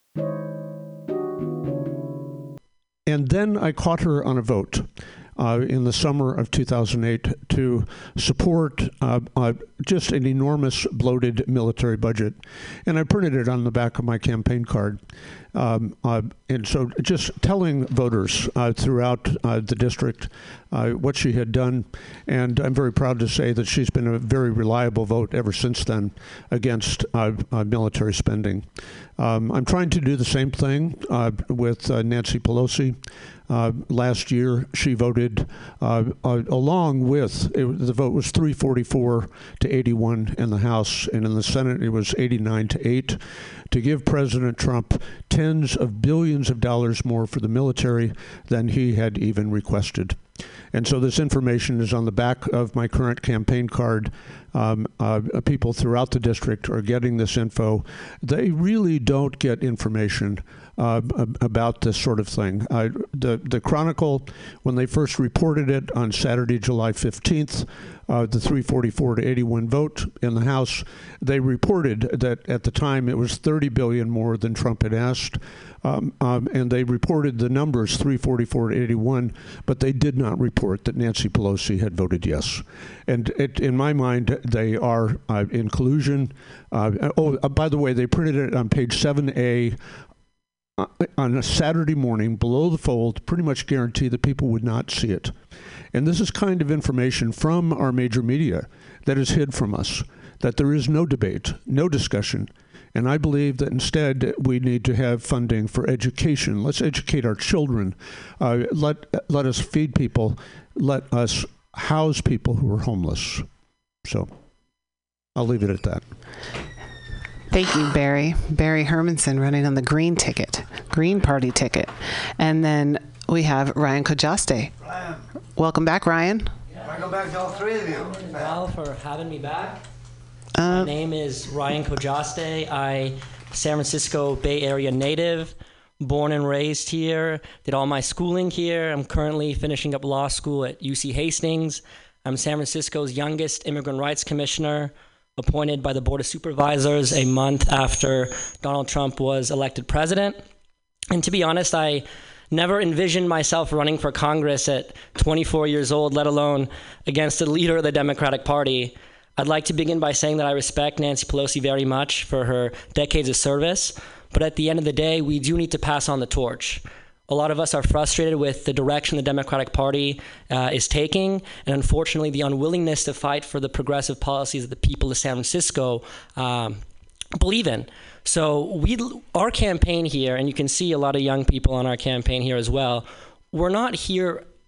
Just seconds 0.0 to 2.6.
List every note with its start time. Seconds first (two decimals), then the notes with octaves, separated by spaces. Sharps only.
0.16 D#3 G#3 E4 C5 C#5 D#5
1.08 D4 F#4 G4 D#5
1.39 D#3 B3 F4
1.64 C#3 D4 E4 C#5
1.86 E4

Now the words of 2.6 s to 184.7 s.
and then I caught her on a vote. Uh, in the summer of 2008 to support uh, uh, just an enormous bloated military budget. And I printed it on the back of my campaign card. Um, uh, and so just telling voters uh, throughout uh, the district what she had done. And I'm very proud to say that she's been a very reliable vote ever since then against military spending. Um, I'm trying to do the same thing uh, with uh, Nancy Pelosi. Uh, last year, she voted uh, along with it, the vote was 344 to 81 in the House, and in the Senate it was 89 to 8 to give President Trump tens of billions of dollars more for the military than he had even requested. And so this information is on the back of my current campaign card. Um, uh, people throughout the district are getting this info. They really don't get information uh, about this sort of thing. I, the the Chronicle, when they first reported it on Saturday, July fifteenth, uh, the 344 to 81 vote in the House, they reported that at the time it was 30 billion more than Trump had asked, um, um, and they reported the numbers 344 to 81, but they did not report that Nancy Pelosi had voted yes. And it, in my mind, they are uh, in collusion. Uh, oh, uh, by the way, they printed it on page 7A uh, on a Saturday morning below the fold, pretty much guarantee that people would not see it. And this is kind of information from our major media that is hid from us, that there is no debate, no discussion. And I believe that instead we need to have funding for education. Let's educate our children. Uh, let, let us feed people. Let us house people who are homeless. So I'll leave it at that. Thank you, Barry. Barry Hermanson running on the green ticket, green party ticket. And then we have Ryan Khojasteh. Ryan. Welcome back, Ryan. I go back to all three of you. Well, for having me back. Uh, My name is Ryan Khojasteh. I San Francisco Bay Area native, born and raised here. Did all my schooling here. I'm currently finishing up law school at UC Hastings. I'm San Francisco's youngest immigrant rights commissioner, appointed by the Board of Supervisors a month after Donald Trump was elected president. And to be honest, I never envisioned myself running for Congress at 24 years old, let alone against the leader of the Democratic Party. I'd like to begin by saying that I respect Nancy Pelosi very much for her decades of service, but at the end of the day, we do need to pass on the torch. A lot of us are frustrated with the direction the Democratic Party uh, is taking, and unfortunately, the unwillingness to fight for the progressive policies that the people of San Francisco um, believe in. So we, our campaign here, and you can see a lot of young people on our campaign here as well. We're not here